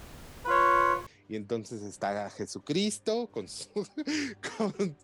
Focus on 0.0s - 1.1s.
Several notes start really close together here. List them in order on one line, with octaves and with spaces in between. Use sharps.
B4 F4 C#5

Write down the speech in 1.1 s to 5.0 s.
Y entonces está Jesucristo con su, con,